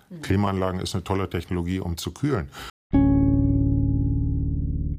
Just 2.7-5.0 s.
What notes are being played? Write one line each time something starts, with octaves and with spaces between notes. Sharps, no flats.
D1 A1 C#4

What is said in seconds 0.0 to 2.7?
Klimaanlagen ist eine tolle Technologie, um zu kühlen.